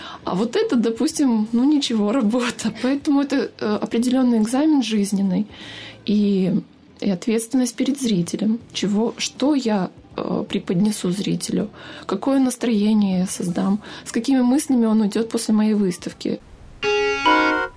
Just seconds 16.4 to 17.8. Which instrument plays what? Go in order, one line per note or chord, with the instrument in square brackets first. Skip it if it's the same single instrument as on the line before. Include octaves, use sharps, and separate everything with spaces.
[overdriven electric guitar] C#4 [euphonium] G#4
[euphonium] D#4 [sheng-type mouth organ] F#4 A#4 C5 [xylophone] B5